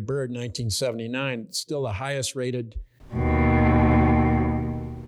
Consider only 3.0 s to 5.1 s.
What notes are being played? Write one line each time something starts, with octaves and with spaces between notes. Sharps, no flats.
D#2 B2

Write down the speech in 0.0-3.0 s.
Bird, 1979, still the highest rated